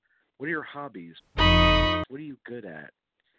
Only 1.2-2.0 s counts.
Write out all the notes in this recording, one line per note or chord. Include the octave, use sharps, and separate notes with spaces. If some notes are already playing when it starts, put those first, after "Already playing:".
F#1 F2 D#4 D#5 B5 C#6 D#6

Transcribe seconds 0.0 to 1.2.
"What are your hobbies?